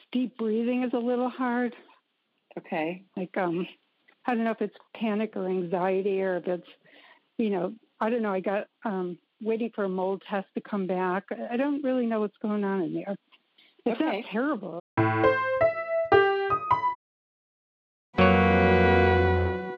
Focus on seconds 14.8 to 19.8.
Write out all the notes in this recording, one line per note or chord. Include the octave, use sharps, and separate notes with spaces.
A2
C5
E5
G4
D#6
B5
F2 F#3 A#3 F#4 B4 C#5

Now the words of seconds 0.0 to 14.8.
deep breathing is a little hard. Okay. Like um, I don't know if it's panic or anxiety or if it's, you know, I don't know. I got um waiting for a mold test to come back. I don't really know what's going on in there. It's okay. not terrible.